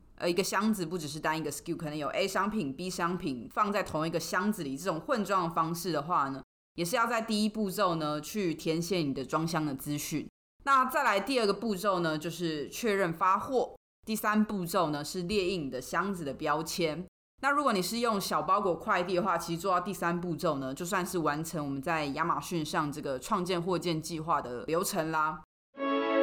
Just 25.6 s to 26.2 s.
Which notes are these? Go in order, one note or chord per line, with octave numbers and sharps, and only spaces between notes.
C#4 E4 A4 C#5